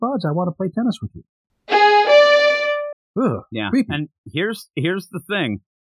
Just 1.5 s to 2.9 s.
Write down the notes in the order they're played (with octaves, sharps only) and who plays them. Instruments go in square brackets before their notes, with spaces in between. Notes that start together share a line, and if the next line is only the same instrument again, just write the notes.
[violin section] G#4
D5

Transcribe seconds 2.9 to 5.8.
Ugh, yeah. creepy. And here's here's the thing,